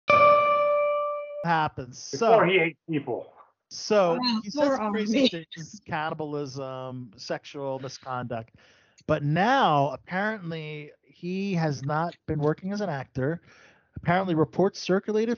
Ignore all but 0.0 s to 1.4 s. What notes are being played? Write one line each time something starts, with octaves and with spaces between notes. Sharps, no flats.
D5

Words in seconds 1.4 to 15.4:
happens. Before So he ate people. So Oh, he says crazy things, cannibalism, sexual misconduct. But now, apparently, he has not been working as an actor. Apparently, reports circulated